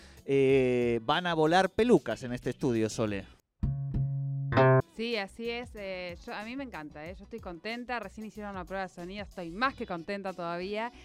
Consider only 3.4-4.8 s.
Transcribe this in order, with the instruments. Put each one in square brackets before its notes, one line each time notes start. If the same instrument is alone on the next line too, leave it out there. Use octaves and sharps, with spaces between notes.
[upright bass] C#3
C#3
A#2
C3